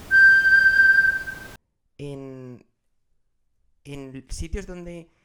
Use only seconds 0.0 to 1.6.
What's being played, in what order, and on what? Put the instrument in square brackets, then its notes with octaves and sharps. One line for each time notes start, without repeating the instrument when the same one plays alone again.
[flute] G6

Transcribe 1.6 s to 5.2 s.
en, en sitios donde